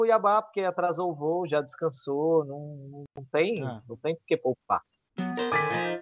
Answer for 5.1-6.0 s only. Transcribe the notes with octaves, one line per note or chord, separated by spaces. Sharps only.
F#3 B3
A#4 C5
D3 D#3 G#5 D6 A6 B6
F3 D#4 F4